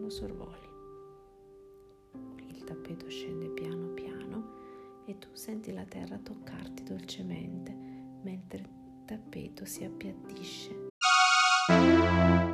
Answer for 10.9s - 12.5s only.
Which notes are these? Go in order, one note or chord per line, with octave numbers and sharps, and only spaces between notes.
F#5 C#6 D#6 F6
F2 E4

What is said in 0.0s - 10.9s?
lo sorvoli. Il tappeto scende piano piano e tu senti la terra toccarti dolcemente mentre il tappeto si appiattisce